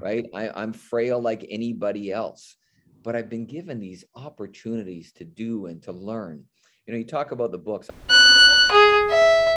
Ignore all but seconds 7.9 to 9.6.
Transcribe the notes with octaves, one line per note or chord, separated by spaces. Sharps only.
F#6
G#4
E5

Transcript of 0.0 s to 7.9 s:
right? I, I'm frail like anybody else, but I've been given these opportunities to do and to learn. You know, you talk about the books.